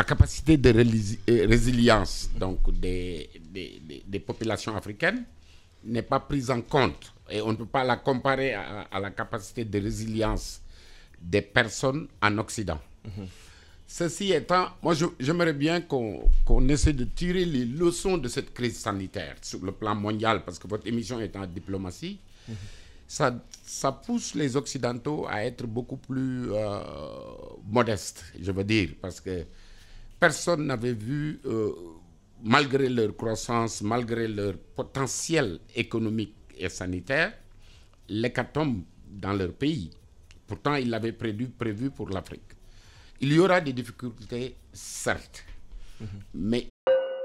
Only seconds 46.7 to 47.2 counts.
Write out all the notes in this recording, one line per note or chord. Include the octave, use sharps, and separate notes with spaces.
C5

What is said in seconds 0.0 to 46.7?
capacité de euh, résilience donc des, des- populations africaines n'est pas prise en compte. Et on ne peut pas la comparer à, à la capacité de résilience des personnes en Occident. Ceci étant, moi j'aimerais bien qu'on qu'on essaie de tirer les leçons de cette crise sanitaire sur le plan mondial, parce que votre émission est en diplomatie. Ça, ça pousse les Occidentaux à être beaucoup plus euh, modestes, je veux dire, parce que personne n'avait vu, euh, malgré leur croissance, malgré leur potentiel économique et sanitaire, l'hécatombe dans leur pays. Pourtant, ils l'avaient prévu, prévu pour l'Afrique. Il y aura des difficultés, certes, mais